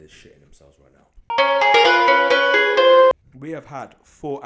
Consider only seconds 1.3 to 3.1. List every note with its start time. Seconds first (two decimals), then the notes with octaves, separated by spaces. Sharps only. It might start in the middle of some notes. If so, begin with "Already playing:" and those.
Already playing: A#4
1.38 C#4
1.61 G#4
1.74 A#4
1.84 F4 B4
2.08 C#4
2.30 C#4 B4
2.54 G#4
2.77 F4 C5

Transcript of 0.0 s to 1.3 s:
is shitting themselves right now.